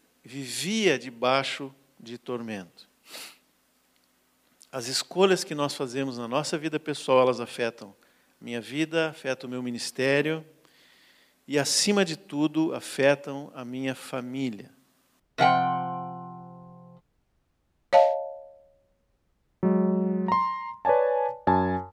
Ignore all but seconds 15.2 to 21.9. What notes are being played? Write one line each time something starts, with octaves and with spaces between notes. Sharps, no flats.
C3 F3 F#5 G5
C#5 D#5 F5 A5
F#3 G#3
A#5 C6
B4 C#5 D5 G#5 A5
F#2 G#5 A5